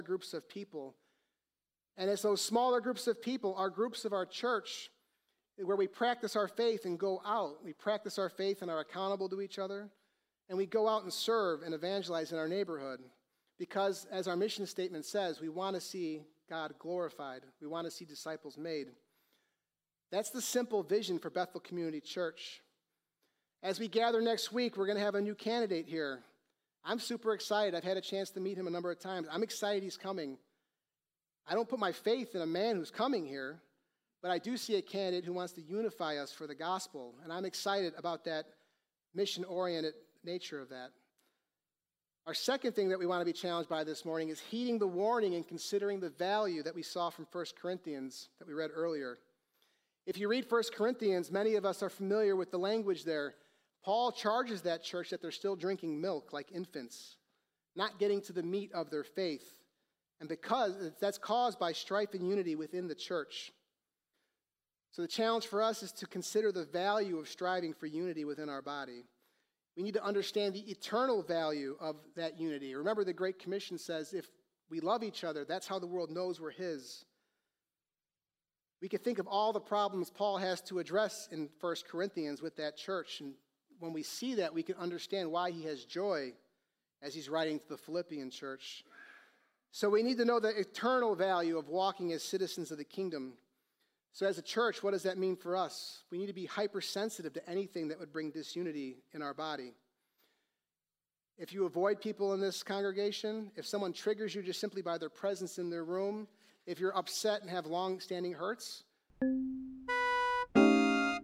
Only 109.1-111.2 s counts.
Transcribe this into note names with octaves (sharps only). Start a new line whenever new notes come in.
C4
B4 B5
A3 C#4 D#4 G4 F5 D#6 F6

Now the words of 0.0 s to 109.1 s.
groups of people. And it's those smaller groups of people our groups of our church where we practice our faith and go out. We practice our faith and are accountable to each other. And we go out and serve and evangelize in our neighborhood because, as our mission statement says, we want to see God glorified. We want to see disciples made. That's the simple vision for Bethel Community Church. As we gather next week, we're going to have a new candidate here. I'm super excited. I've had a chance to meet him a number of times. I'm excited he's coming. I don't put my faith in a man who's coming here, but I do see a candidate who wants to unify us for the gospel, and I'm excited about that mission oriented nature of that. Our second thing that we want to be challenged by this morning is heeding the warning and considering the value that we saw from 1 Corinthians that we read earlier. If you read 1 Corinthians, many of us are familiar with the language there. Paul charges that church that they're still drinking milk like infants, not getting to the meat of their faith. And because that's caused by strife and unity within the church. So the challenge for us is to consider the value of striving for unity within our body. We need to understand the eternal value of that unity. Remember, the Great Commission says if we love each other, that's how the world knows we're His. We could think of all the problems Paul has to address in 1 Corinthians with that church. And when we see that, we can understand why he has joy as he's writing to the Philippian church. So we need to know the eternal value of walking as citizens of the kingdom. So, as a church, what does that mean for us? We need to be hypersensitive to anything that would bring disunity in our body. If you avoid people in this congregation, if someone triggers you just simply by their presence in their room, if you're upset and have long standing hurts,